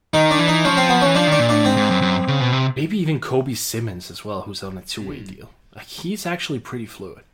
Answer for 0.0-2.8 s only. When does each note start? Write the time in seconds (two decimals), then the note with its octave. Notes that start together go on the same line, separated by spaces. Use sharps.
0.14 D#3 D#4
0.31 D4
0.39 E3
0.48 D#4
0.65 F3 C#4
0.77 C4
0.89 B3
1.01 E3 C#4
1.15 F3 D4
1.27 D#3 D4
1.39 A#2
1.49 A2 D4
1.65 G#2 C4
1.77 G#2
1.90 F#2
2.02 F#2
2.28 C#3
2.41 B2
2.52 C3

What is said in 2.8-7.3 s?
maybe even Kobi Simmons as well, who's on a two-way Hmm. deal. Like he's actually pretty fluid.